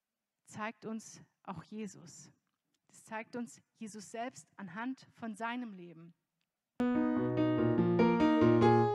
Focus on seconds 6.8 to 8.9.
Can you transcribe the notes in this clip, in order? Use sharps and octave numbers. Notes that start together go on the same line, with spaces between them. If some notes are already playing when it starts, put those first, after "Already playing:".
Already playing: B3
D#4
B2
D#4
A#2
F3
A#3 A#4
D#4
A#2
A#2 G#4